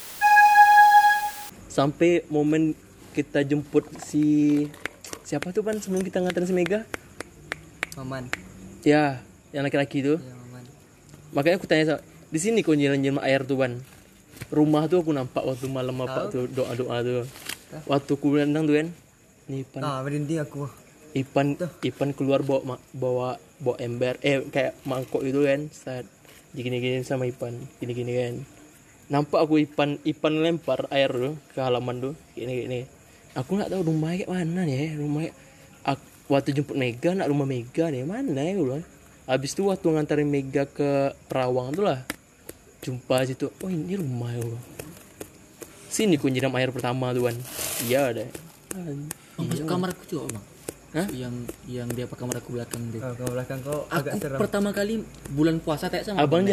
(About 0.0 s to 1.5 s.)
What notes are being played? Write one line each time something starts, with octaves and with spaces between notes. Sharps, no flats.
G#5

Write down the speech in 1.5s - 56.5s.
sampai momen kita jemput si siapa tuh pan sebelum kita nganterin si Mega? Maman. Ya yang laki-laki tuh ya Maman. Makanya aku tanya di sini kok nyiram nyiram air tuh ban rumah tuh aku nampak waktu malam apa tuh doa doa tuh waktu aku berenang tuh kan Ipan. Ah, merinding aku. Ipan Ipan keluar bawa bawa bawa ember eh kayak mangkok itu kan saat gini gini sama Ipan gini gini kan. Nampak aku Ipan Ipan lempar air tuh ke halaman tuh gini gini. Aku nggak tahu rumahnya kayak mana ya rumah waktu jemput Mega nak rumah Mega nih mana ya gue bilang. habis itu waktu nganterin Mega ke Perawang tuh lah jumpa situ. Oh ini rumah ya sini ku nyiram air pertama tuh kan iya ada Oh, masuk kamar aku juga bang. Hah? yang yang di apa kamar aku belakang Kalau ke belakang kau aku agak seram. pertama kali bulan puasa kayak sama abang Bang.